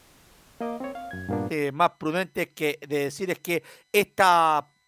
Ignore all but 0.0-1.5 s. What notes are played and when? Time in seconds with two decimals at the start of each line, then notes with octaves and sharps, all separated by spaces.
0.61 A#3 D#5 D6
0.80 C4 C#5
0.95 F5
1.11 F#2 G#6
1.29 G2 A#2 A#3 B3 D4